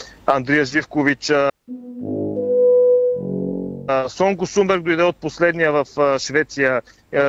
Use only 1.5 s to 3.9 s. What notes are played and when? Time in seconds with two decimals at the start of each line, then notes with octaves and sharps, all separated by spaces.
1.69 B3
2.01 G#1
2.36 B4
3.14 F#1